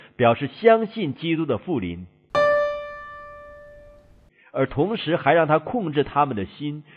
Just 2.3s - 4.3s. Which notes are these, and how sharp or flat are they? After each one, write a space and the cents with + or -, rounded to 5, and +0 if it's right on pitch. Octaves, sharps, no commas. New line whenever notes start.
D5 -5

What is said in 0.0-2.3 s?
表示相信基督的富临，